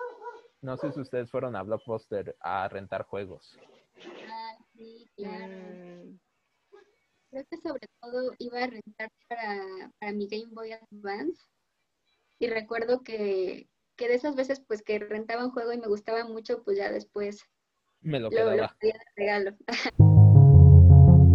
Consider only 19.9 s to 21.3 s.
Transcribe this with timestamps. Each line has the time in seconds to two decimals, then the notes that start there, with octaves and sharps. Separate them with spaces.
19.99 G#2 D#3
20.17 G#2
20.35 C#3
20.53 F2
20.72 F2
20.90 C#3
21.07 F2 F3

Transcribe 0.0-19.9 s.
no sé si ustedes fueron a Blockbuster a rentar juegos. Ah, sí, claro. Creo que sobre todo iba a rentar para, para mi Game Boy Advance. Y recuerdo que, que de esas veces pues que rentaba un juego y me gustaba mucho, pues ya después Me lo lo, lo quedaba, pedía de regalo.